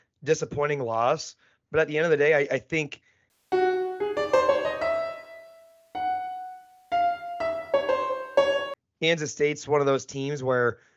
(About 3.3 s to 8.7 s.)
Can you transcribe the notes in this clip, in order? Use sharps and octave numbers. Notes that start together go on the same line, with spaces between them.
F#4
G#4
D5
C5
C#5
D#5
E5
F#5
F5
E5
C#5
C5
C#5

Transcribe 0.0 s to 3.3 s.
disappointing loss, but at the end of the day, I, I think